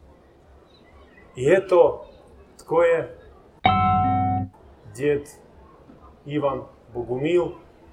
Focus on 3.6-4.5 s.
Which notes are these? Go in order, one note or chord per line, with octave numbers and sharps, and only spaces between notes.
G#1 F#2 G3 F#5 C6 E6
A#1 G2 C4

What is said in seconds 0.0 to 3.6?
I eto, tko je